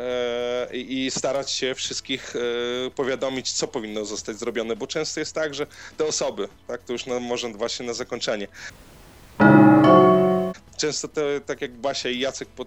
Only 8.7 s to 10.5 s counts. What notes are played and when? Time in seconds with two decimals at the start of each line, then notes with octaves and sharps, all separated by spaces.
9.40 A#1 C#3 E3 G#3 D#4
9.84 F#3 C5 E5 C#6